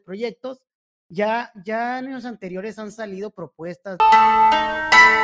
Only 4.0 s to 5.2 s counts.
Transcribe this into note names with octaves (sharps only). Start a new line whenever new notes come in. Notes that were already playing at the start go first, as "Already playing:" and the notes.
Already playing: A4 D#6
A3
D#4
A3 B5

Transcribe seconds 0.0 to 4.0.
proyectos. Ya ya años anteriores han salido propuestas,